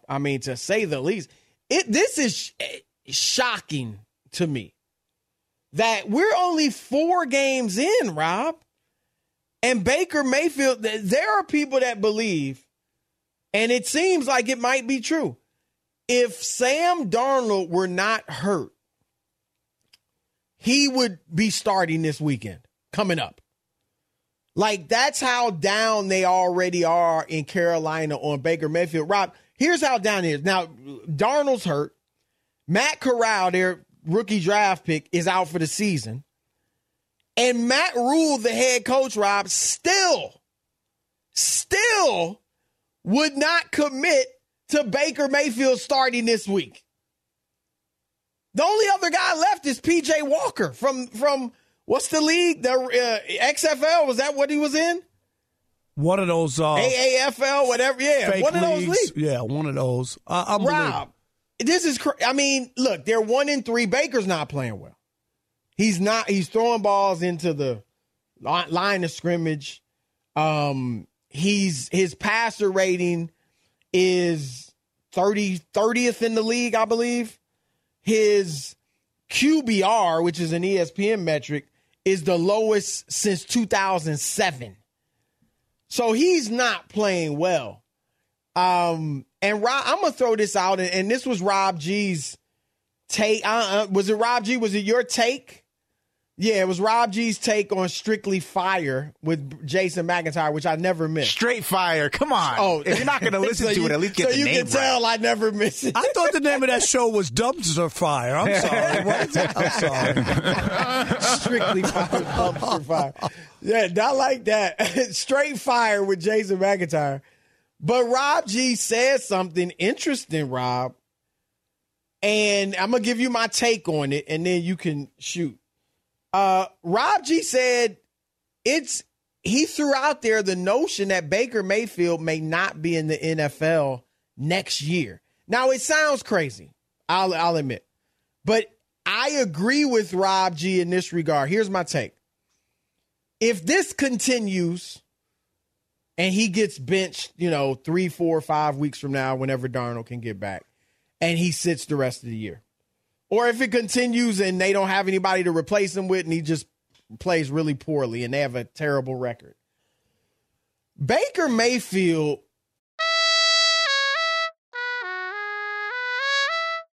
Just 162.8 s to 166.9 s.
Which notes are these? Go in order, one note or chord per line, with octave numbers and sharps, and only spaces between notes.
E5
C#5
E5
B4
F#4
G#4
B4
C#5
E5